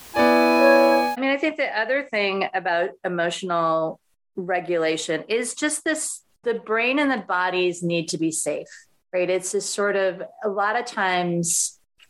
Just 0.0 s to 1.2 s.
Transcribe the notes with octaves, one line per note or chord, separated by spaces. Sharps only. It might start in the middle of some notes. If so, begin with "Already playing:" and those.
B3 E4 D5 G#5
C#5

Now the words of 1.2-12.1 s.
mean, I think the other thing about emotional regulation is just this the brain and the bodies need to be safe, right? It's this sort of a lot of times